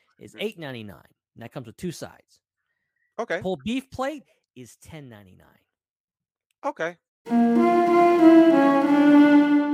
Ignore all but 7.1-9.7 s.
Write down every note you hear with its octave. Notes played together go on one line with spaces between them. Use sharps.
A#3
F4
F4
E4
C#4
D4